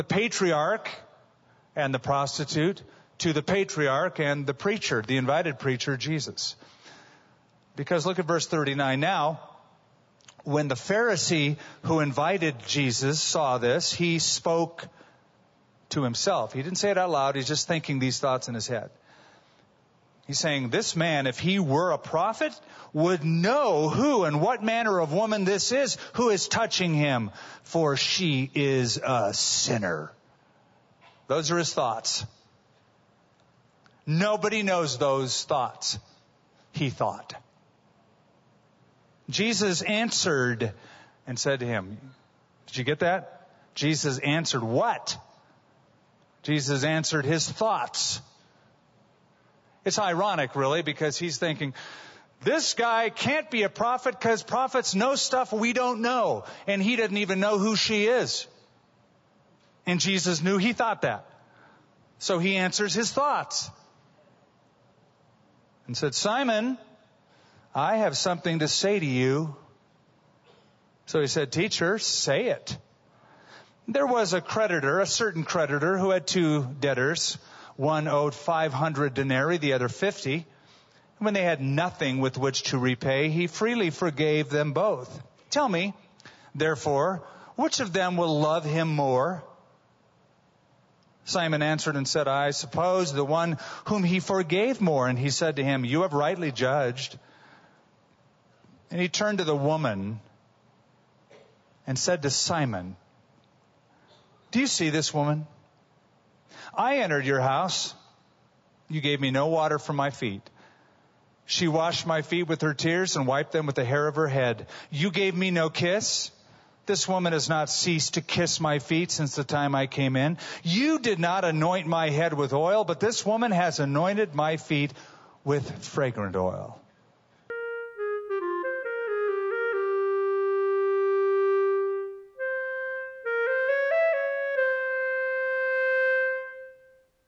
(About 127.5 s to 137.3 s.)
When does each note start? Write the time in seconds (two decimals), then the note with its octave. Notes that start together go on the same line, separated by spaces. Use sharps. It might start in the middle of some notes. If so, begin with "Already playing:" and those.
Already playing: A#4
127.97 G#4
128.30 G4
128.41 F4
128.64 C5
128.85 A#4
129.08 G#4
129.28 G4
129.51 A#4
129.73 G4
132.37 C5
133.25 A#4
133.47 C5
133.69 C#5
133.91 E5
134.13 C#5
134.57 C5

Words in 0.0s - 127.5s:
patriarch and the prostitute to the patriarch and the preacher, the invited preacher, Jesus. Because look at verse 39 now. When the Pharisee who invited Jesus saw this, he spoke to himself. He didn't say it out loud. He's just thinking these thoughts in his head. He's saying, this man, if he were a prophet, would know who and what manner of woman this is who is touching him, for she is a sinner. Those are his thoughts. Nobody knows those thoughts, he thought. Jesus answered and said to him, Did you get that? Jesus answered what? Jesus answered his thoughts. It's ironic, really, because he's thinking, this guy can't be a prophet because prophets know stuff we don't know. And he didn't even know who she is. And Jesus knew he thought that. So he answers his thoughts. And said, Simon, I have something to say to you. So he said, teacher, say it. There was a creditor, a certain creditor who had two debtors. One owed 500 denarii, the other 50. When they had nothing with which to repay, he freely forgave them both. Tell me, therefore, which of them will love him more? Simon answered and said, I suppose the one whom he forgave more. And he said to him, you have rightly judged. And he turned to the woman and said to Simon, Do you see this woman? I entered your house. You gave me no water for my feet. She washed my feet with her tears and wiped them with the hair of her head. You gave me no kiss. This woman has not ceased to kiss my feet since the time I came in. You did not anoint my head with oil, but this woman has anointed my feet with fragrant oil.